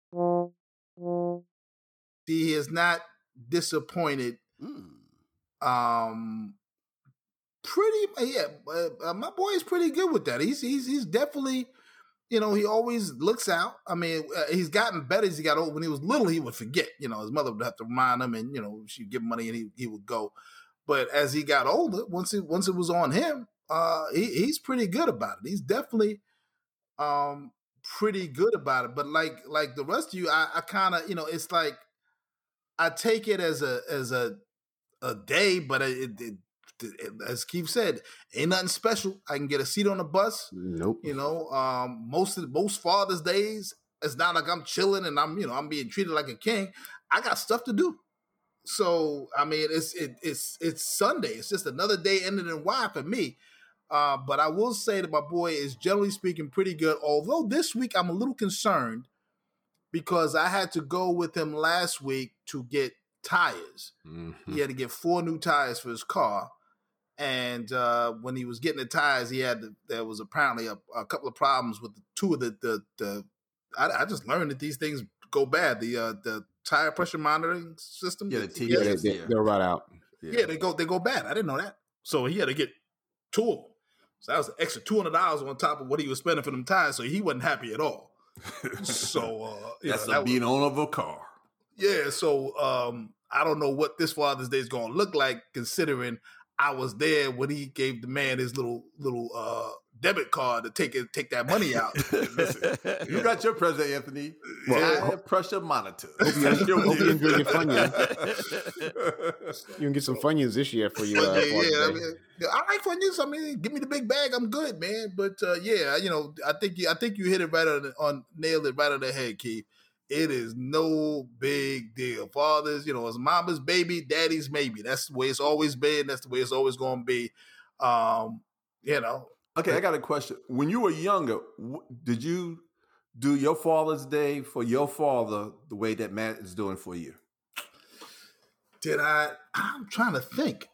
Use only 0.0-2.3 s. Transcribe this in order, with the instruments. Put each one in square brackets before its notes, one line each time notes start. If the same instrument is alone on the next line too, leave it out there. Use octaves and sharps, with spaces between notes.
[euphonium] F3
F3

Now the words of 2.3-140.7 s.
He has not disappointed. Mm. Um, pretty yeah, uh, uh, my boy is pretty good with that. He's he's he's definitely. You know, he always looks out. I mean, uh, he's gotten better as he got old. When he was little, he would forget. You know, his mother would have to remind him, and you know, she'd give him money, and he, he would go. But as he got older, once it once it was on him, uh, he, he's pretty good about it. He's definitely um pretty good about it. But like like the rest of you, I, I kind of you know, it's like I take it as a as a a day, but it, it, as Keith said, ain't nothing special. I can get a seat on the bus. Nope. You know, um, most of most Father's Days, it's not like I'm chilling and I'm you know I'm being treated like a king. I got stuff to do. So I mean, it's it, it's it's Sunday. It's just another day ending in Y for me. Uh, but I will say that my boy is generally speaking pretty good. Although this week I'm a little concerned because I had to go with him last week to get tires. Mhm. He had to get four new tires for his car. And uh, when he was getting the tires, he had to, there was apparently a, a couple of problems with the, two of the the, the I, I just learned that these things go bad. The uh, the tire pressure monitoring system. Yeah, the TPS. Yeah, they, Yes, they, yeah. they'll rot out. Yeah, they go they go bad. I didn't know that. So he had to get two of them. So that was an extra two hundred dollars on top of what he was spending for them tires. So he wasn't happy at all. so uh, you That's know, a that was- being owner of a car. yeah. So um, I don't know what this Father's Day is going to look like, considering I was there when he gave the man his little little uh, debit card to take it take that money out. Listen, you got your present, Anthony. Well, High pressure monitor. Hope you, hope you enjoy your Funyuns. You can get some Funyuns this year for you. Uh, yeah, yeah, I, mean, I like Funyuns. I mean, give me the big bag. I'm good, man. But uh, yeah, you know, I think you, I think you hit it right on, the- on nailed it right on the head, Keith. It is no big deal. Fathers, you know, it's mama's baby, daddy's maybe. That's the way it's always been. That's the way it's always going to be. Um, you know, Okay, I got a question. When you were younger, did you do your Father's Day for your father the way that Matt is doing for you? Did I? I'm trying to think.